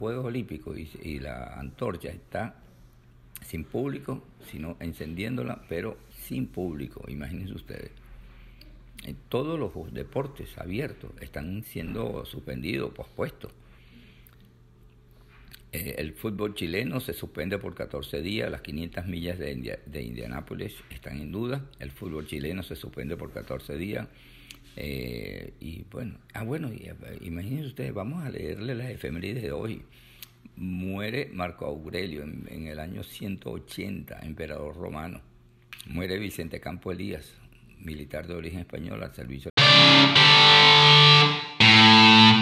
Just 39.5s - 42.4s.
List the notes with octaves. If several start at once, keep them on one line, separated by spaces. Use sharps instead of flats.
C#3 D5
D3 G4
A2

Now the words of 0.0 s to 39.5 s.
Juegos Olímpicos y, la antorcha está sin público, sino encendiéndola, pero sin público. Imagínense ustedes. En todos los deportes abiertos están siendo suspendidos, pospuestos. Eh, el fútbol chileno se suspende por 14 días, las 500 millas de, de Indianápolis están en duda, el fútbol chileno se suspende por 14 días. Eh, y bueno, ah bueno, eh, imagínense ustedes, vamos a leerle las efemérides de hoy. Muere Marco Aurelio en, el año 180, emperador romano. Muere Vicente Campo Elías, militar de origen español al servicio